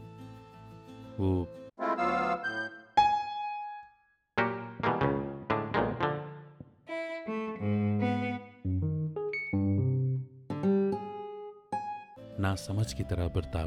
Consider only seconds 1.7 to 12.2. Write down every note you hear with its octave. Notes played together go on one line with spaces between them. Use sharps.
G#3 A3 C4 E4 F4
D2 F#3 B3 F4 F5 E6
A2 G6
G#5
A#2 F#3 A#3 F#4 G4
B2 E3 G3 G#3 A#3
C#2 C#3
A2 D3 G#3 D4
B1 A#2 D#3 G#3
D3 F3
E4
A3
G#2
B3
F#2
D#3
G#4
C#7
G2
C3
D3
G3
G#4
G#5